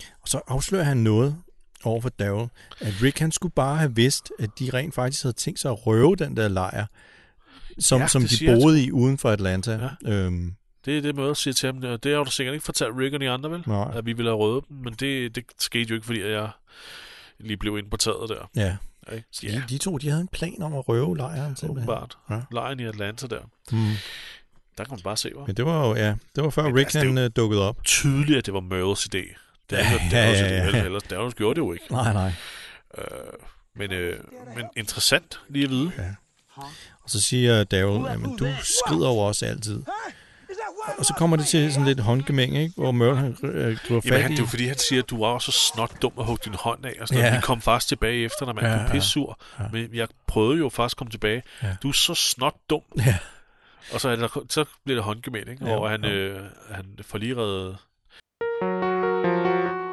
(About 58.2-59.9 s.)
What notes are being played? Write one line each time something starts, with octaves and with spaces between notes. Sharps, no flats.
A#4
F#3
F#4
A#4
F3
F#4
F#4